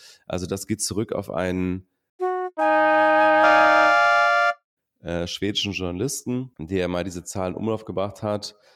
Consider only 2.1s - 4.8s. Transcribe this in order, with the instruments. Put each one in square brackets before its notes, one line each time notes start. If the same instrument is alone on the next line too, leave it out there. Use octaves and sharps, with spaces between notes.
[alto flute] F#4
[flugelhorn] D#4 [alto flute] G#5
[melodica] D5 F5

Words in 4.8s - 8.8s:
äh, schwedischen Journalisten, der mal diese Zahlen Umlauf gebracht hat.